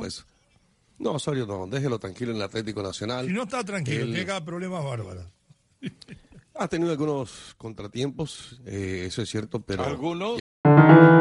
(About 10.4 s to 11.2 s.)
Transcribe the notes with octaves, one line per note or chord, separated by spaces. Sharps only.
D3
D#3
E3